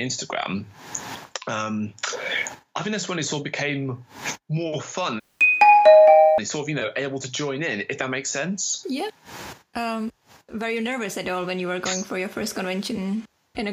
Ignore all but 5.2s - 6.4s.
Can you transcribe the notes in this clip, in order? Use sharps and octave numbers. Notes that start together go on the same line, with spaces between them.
D#7
G#5
D#5
G5